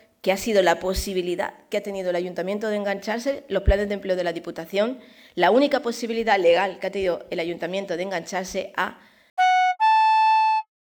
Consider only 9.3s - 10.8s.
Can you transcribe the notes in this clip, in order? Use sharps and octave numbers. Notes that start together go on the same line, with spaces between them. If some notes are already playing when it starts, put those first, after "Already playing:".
F#5
A5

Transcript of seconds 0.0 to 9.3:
que ha sido la posibilidad que ha tenido el ayuntamiento de engancharse, los planes de empleo de la Diputación, la única posibilidad legal que ha tenido el ayuntamiento de engancharse a